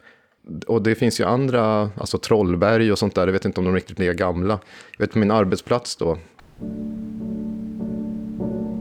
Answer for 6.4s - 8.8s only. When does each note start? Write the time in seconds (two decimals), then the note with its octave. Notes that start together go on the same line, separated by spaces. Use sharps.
6.58 C2 A#2 F#3 A3 D4
7.18 C2 A#2 F#3 A3 D4
7.78 C2 A#2 F#3 A3 D4
8.39 C2 A#2 F#3 A3 D4